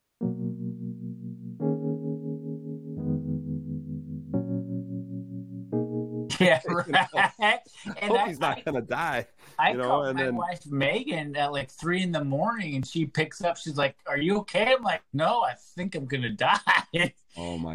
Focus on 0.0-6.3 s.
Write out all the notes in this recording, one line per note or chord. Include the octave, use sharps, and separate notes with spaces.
B2 F#3 A#3
D#3 A#3 C#4 G#4
F2 D#3 G#3 B3
A#2 F#3 C#4
B2 A#3 D#4 G#4